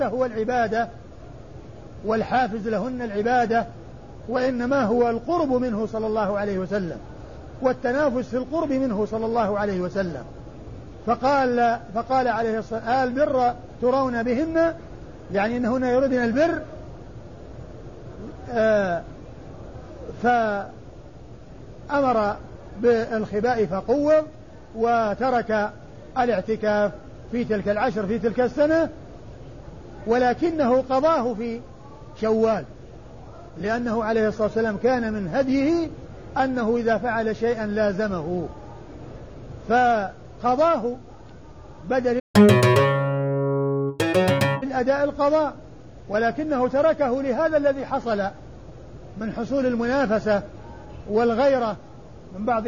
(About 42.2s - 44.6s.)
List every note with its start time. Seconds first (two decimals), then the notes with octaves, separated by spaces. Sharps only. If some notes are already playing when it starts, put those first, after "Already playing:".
42.35 G#3
42.49 B2
42.63 B2
42.76 C#3
44.00 E3
44.14 F#3
44.28 C#3
44.41 C#3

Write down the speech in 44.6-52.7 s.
الأداء القضاء ولكنه تركه لهذا الذي حصل من حصول المنافسة والغيرة من بعض